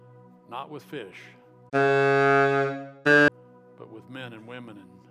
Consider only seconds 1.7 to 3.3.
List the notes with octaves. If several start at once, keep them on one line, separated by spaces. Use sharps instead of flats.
C#3
D3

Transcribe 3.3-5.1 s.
but with men and women and